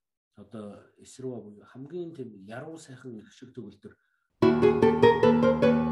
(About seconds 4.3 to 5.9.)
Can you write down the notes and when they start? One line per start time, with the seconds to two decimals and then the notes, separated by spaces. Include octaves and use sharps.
4.42 D#2 E4 F#4
4.62 F#4 G#4
4.82 D#2 G4 A4
5.02 G#4 A#4
5.23 D#2 A4 B4
5.43 A#4 C5
5.62 D#2 B4 C#5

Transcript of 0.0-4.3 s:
одоо эсрүү буюу хамгийн тийм яруу сайхан их шиг төгөлдөр